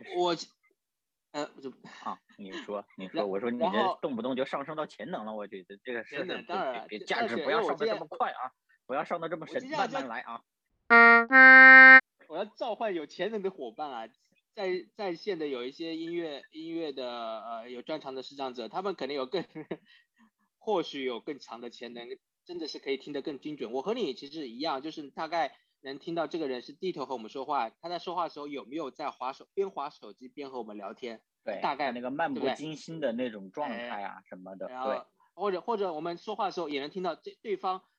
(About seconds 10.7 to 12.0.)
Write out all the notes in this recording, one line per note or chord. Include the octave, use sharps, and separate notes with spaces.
A#3
C4